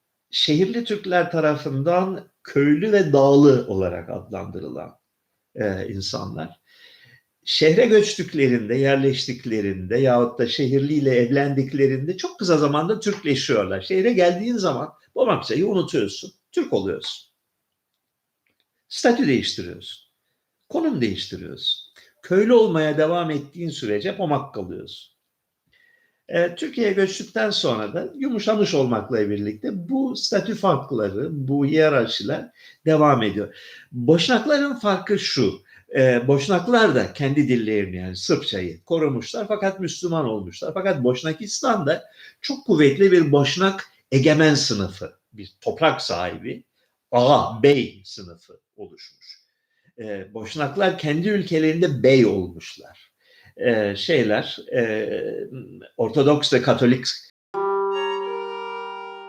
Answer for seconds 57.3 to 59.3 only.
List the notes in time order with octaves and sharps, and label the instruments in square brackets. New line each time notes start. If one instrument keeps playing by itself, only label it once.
[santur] G3
[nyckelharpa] C#5 A#5
A#4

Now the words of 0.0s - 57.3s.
şehirli Türkler tarafından köylü ve dağlı olarak adlandırılan e, insanlar. Şehre göçtüklerinde, yerleştiklerinde yahut da şehirliyle evlendiklerinde çok kısa zamanda Türkleşiyorlar. Şehre geldiğin zaman Bomakçayı unutuyorsun, Türk oluyorsun. Statü değiştiriyorsun. Konum değiştiriyorsun. Köylü olmaya devam ettiğin sürece Pomak kalıyorsun. E, Türkiye'ye göçtükten sonra da yumuşamış olmakla birlikte bu statü farkları, bu hiyerarşiler devam ediyor. Boşnakların farkı şu, e, Boşnaklar da kendi dillerini yani Sırpçayı korumuşlar fakat Müslüman olmuşlar. Fakat Boşnakistan'da çok kuvvetli bir Boşnak egemen sınıfı, bir toprak sahibi, ağa, bey sınıfı oluşmuş. E, Boşnaklar kendi ülkelerinde bey olmuşlar e, şeyler e, Ortodoks ve Katolik